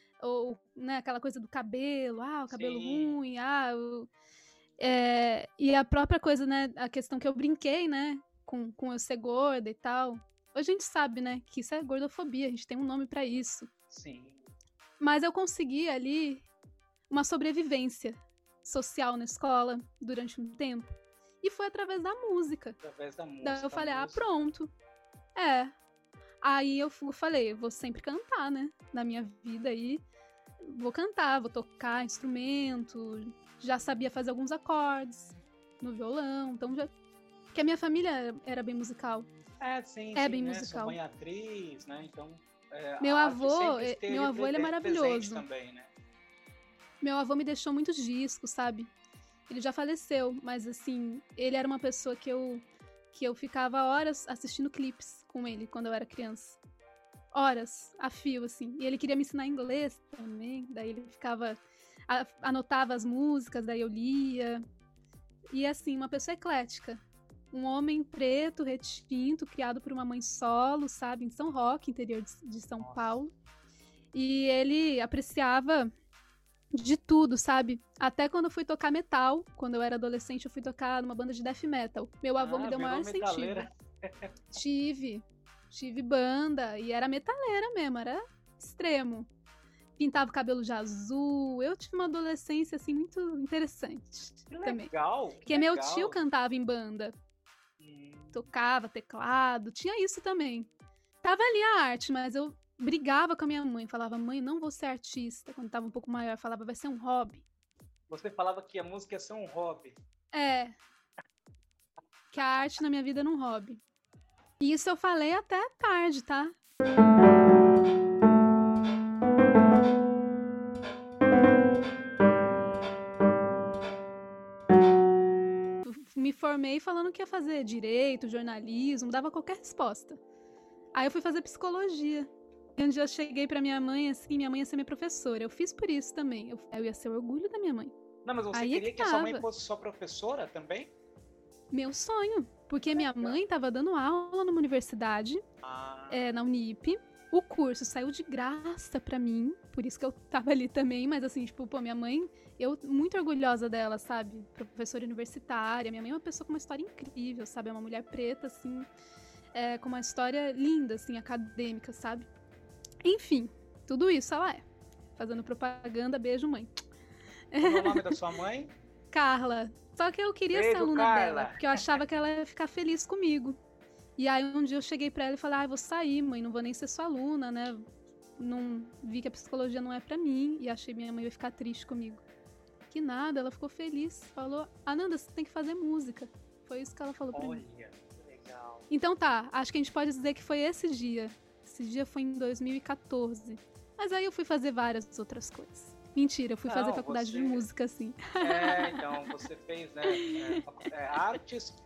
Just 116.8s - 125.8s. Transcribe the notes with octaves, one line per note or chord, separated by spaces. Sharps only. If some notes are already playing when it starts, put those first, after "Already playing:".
Already playing: C4
A3
F#3
G3
F#3
A3
B3
C4
A3
B3
C4
B3
C4
G3
G3
F#3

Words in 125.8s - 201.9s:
Me formei falando que ia fazer direito, jornalismo, dava qualquer resposta. Aí eu fui fazer psicologia. E um dia eu cheguei pra minha mãe, assim, minha mãe ia ser minha professora. Eu fiz por isso também. Eu, eu ia ser o orgulho da minha mãe. Não, mas você Aí queria é que, que a sua mãe fosse sua professora também? Meu sonho. Porque minha mãe estava dando aula numa universidade, ah. é, na Unip. O curso saiu de graça para mim, por isso que eu tava ali também, mas assim, tipo, pô, minha mãe, eu muito orgulhosa dela, sabe? Professora universitária, minha mãe é uma pessoa com uma história incrível, sabe? É uma mulher preta, assim, é, com uma história linda, assim, acadêmica, sabe? Enfim, tudo isso ela é. Fazendo propaganda, beijo, mãe. Qual é o nome da sua mãe? Carla. Só que eu queria Beijo, ser aluna Carla. dela, porque eu achava que ela ia ficar feliz comigo. E aí um dia eu cheguei para ela e falei: "Ah, vou sair, mãe, não vou nem ser sua aluna, né? Não vi que a psicologia não é para mim e achei minha mãe ia ficar triste comigo". Que nada, ela ficou feliz, falou: "Ananda, você tem que fazer música". Foi isso que ela falou para mim. Legal. Então tá, acho que a gente pode dizer que foi esse dia. Esse dia foi em 2014. Mas aí eu fui fazer várias outras coisas. Mentira, eu fui Não, fazer faculdade você... de música, assim. É, então, você fez, né? É, é, artes